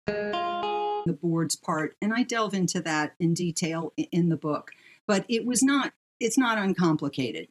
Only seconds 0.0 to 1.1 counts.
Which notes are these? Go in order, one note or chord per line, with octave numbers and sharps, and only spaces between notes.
G#3
F4
G#4